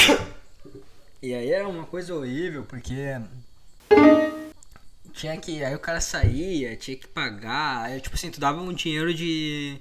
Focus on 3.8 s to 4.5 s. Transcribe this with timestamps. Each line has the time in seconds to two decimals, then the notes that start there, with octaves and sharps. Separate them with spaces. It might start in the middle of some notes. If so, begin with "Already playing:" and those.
3.91 G#4
3.97 D4
4.03 D#4